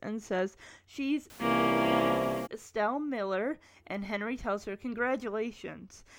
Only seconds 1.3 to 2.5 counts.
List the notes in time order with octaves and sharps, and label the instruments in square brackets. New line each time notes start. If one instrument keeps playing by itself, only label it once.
[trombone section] C2 E3 F3 [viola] A#3 C#4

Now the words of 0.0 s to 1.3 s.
and says she's